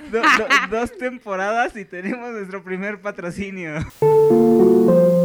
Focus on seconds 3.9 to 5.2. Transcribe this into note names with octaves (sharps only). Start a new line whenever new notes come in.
D3 A4
A#3 F4
G3 F#4
F3 C5